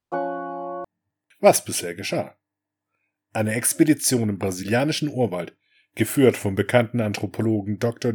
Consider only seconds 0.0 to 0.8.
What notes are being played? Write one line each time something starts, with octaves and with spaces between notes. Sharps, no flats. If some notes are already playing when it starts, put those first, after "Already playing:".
F3 C#4 F#5 C#6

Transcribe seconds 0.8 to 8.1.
Was bisher geschah? Eine Expedition im brasilianischen Urwald, geführt vom bekannten Anthropologen Dr.